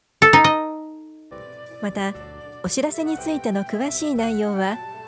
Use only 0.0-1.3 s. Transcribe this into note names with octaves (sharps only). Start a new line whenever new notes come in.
A4
D#4
D#5